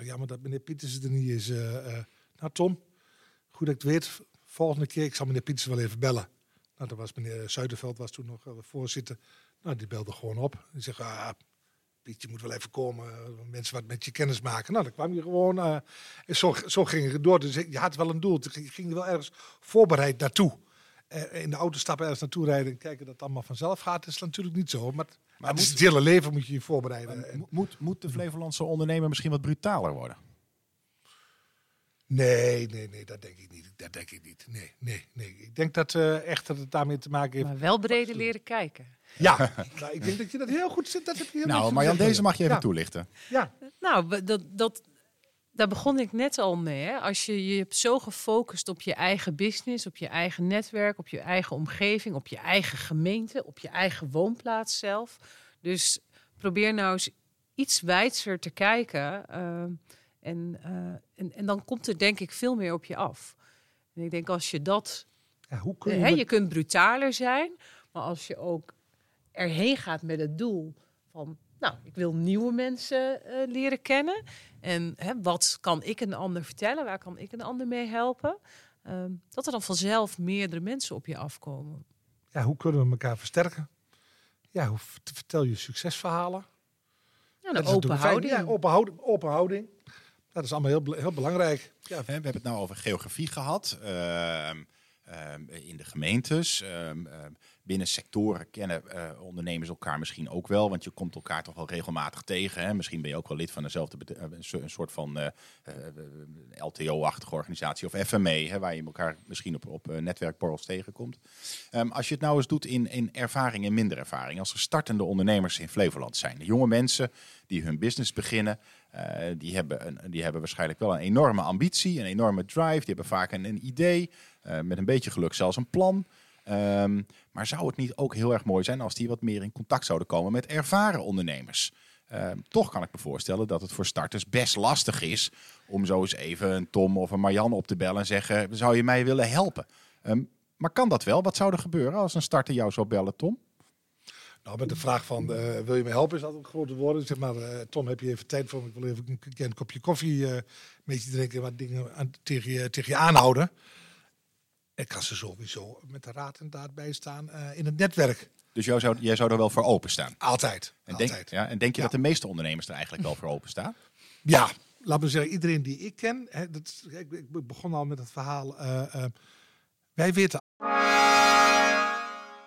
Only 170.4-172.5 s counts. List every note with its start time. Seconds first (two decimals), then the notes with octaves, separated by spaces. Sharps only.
170.63 G#3 A#3 C#4 G#5 D#6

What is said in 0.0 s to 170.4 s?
jammer dat meneer Pieters er niet is. eh, eh. nou, Tom, goed dat ik het weet. Volgende keer, ik zal meneer Pieters wel even bellen. Nou, dat was meneer Zuiderveld, was toen nog eh, voorzitter. Nou, die belde gewoon op. Die zegt, ah, Piet, je moet wel even komen. eh, Mensen wat met je kennis maken. Nou, dan kwam je gewoon. eh, en zo, zo ging het door. Dus je had wel een doel. Je ging er wel ergens voorbereid naartoe. In de auto stappen ergens naartoe rijden en kijken dat het allemaal vanzelf gaat, is natuurlijk niet zo. Maar, maar het, hele leven moet je je voorbereiden. En- Mo- Moet, moet de Flevolandse ondernemer misschien wat brutaler worden? Nee, nee, nee, dat denk ik niet. Dat denk ik niet. Nee, nee, nee. Ik denk dat eh, echt dat het daarmee te maken heeft. Maar wel breder leren kijken. Ja, nou, ik denk dat je dat heel goed zit. Dat heb je heel Nou, Marjan, deze mag je even ja. toelichten. Ja, Nou, dat, dat, daar begon ik net al mee. Hè? Als je je hebt zo gefocust op je eigen business, op je eigen netwerk, op je eigen omgeving, op je eigen gemeente, op je eigen woonplaats zelf. Dus probeer nou eens iets wijdser te kijken. eh, en, eh, en, en dan komt er denk ik veel meer op je af. En ik denk als je dat ja hoe kun je... Hè, met- je kunt brutaler zijn, maar als je ook erheen gaat met het doel van, nou, ik wil nieuwe mensen eh, leren kennen. En hè, wat kan ik een ander vertellen? Waar kan ik een ander mee helpen? Ehm, dat er dan vanzelf meerdere mensen op je afkomen. ja, hoe kunnen we elkaar versterken? Ja, hoe vertel je succesverhalen? Ja, een open houding. Ja, open houding. Open houding. Dat is allemaal heel, heel belangrijk. Ja, We hebben het nou over geografie gehad. Ehm, ehm, in de gemeentes. Ehm, binnen sectoren kennen eh, ondernemers elkaar misschien ook wel. Want je komt elkaar toch wel regelmatig tegen. Hè? Misschien ben je ook wel lid van dezelfde eh, een so- een soort van eh, LTO-achtige organisatie of FME. Hè? Waar je elkaar misschien op, op netwerkborrels tegenkomt. Als je het nou eens doet in, in ervaring en minder ervaring. Als er startende ondernemers in Flevoland zijn. Jonge mensen die hun business beginnen. Eh, die, hebben een, die hebben waarschijnlijk wel een enorme ambitie, een enorme drive. Die hebben vaak een, idee, eh, met een beetje geluk zelfs een plan. Ehm, maar zou het niet ook heel erg mooi zijn als die wat meer in contact zouden komen met ervaren ondernemers? Ehm, toch kan ik me voorstellen dat het voor starters best lastig is om zo eens even een Tom of een Marjan op te bellen en zeggen: zou je mij willen helpen? Ehm, maar kan dat wel? Wat zou er gebeuren als een starter jou zou bellen, Tom? Nou, met de vraag van, eh, wil je me helpen, is altijd een grote woorden. Zeg maar, eh, Tom, heb je even tijd voor me? Ik wil even een, kopje koffie eh met je drinken, wat dingen aan, tegen, je, tegen je aanhouden. Ik kan ze sowieso met de raad en daad bijstaan in het netwerk. Dus jou zou, jij zou er wel voor openstaan. Altijd. En denk, altijd. ja, en denk je Ja. dat de meeste ondernemers er eigenlijk wel voor openstaan? Ja, laat me zeggen, iedereen die ik ken, hè, dat, ik, ik begon al met het verhaal. wij weten